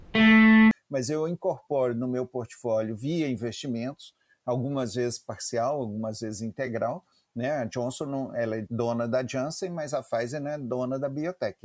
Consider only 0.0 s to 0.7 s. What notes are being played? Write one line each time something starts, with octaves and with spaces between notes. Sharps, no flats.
A3